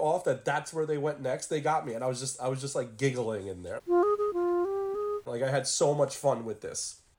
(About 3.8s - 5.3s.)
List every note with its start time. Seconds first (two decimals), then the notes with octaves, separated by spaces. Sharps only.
3.88 F4
4.03 G#4
4.18 G#4
4.33 F4
4.65 G4
4.95 G#4